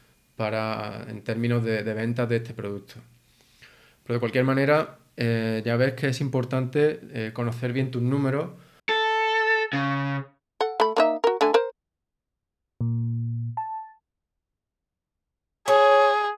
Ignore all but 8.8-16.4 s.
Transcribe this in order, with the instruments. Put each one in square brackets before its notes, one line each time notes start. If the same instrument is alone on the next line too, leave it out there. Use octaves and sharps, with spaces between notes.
[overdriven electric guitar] A4
C#3
[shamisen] A4 F#5
A3 B5
A#3 D#4 E5
F#4 A#4
D3 A3 G#5
A#4 C5
[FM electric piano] A#2
A5
[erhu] G#4 [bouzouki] C#5